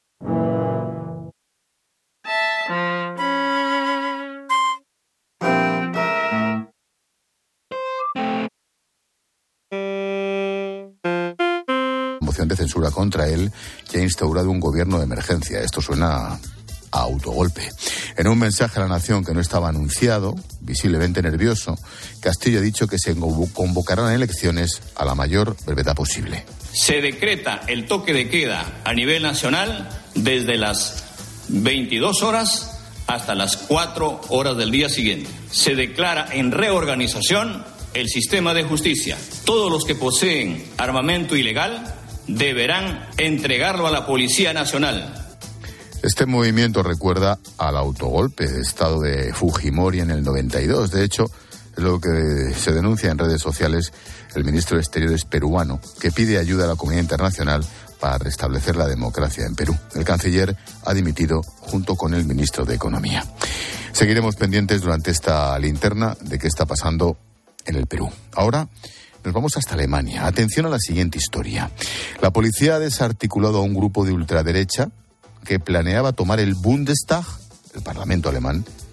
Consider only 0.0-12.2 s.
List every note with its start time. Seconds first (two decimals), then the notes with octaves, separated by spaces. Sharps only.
0.23 F#1 A#2 E3
2.26 E5 A5
2.69 F3
3.18 C#4 B5
4.50 C6
5.41 G2 A#2 F3 C4 E4 G5
5.94 C#2 A3 A#4 E5
6.31 A2
7.72 C5
7.99 D6
8.16 A3 C4 G5
9.72 G3
11.04 F3
11.39 F4
11.68 C4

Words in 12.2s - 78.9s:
moción de censura contra él y ha instaurado un gobierno de emergencia. Esto suena a autogolpe. En un mensaje a la nación que no estaba anunciado, visiblemente nervioso, Castillo ha dicho que se convocarán elecciones a la mayor brevedad posible. Se decreta el toque de queda a nivel nacional desde las 22 horas hasta las 4 horas del día siguiente. Se declara en reorganización el sistema de justicia. Todos los que poseen armamento ilegal deberán entregarlo a la Policía Nacional. Este movimiento recuerda al autogolpe de Estado de Fujimori en el 92. De hecho, es lo que se denuncia en redes sociales el ministro de Exteriores peruano, que pide ayuda a la comunidad internacional para restablecer la democracia en Perú. El canciller ha dimitido junto con el ministro de Economía. Seguiremos pendientes durante esta linterna de qué está pasando en el Perú. Ahora nos vamos hasta Alemania. Atención a la siguiente historia. La policía ha desarticulado a un grupo de ultraderecha que planeaba tomar el Bundestag, el Parlamento alemán,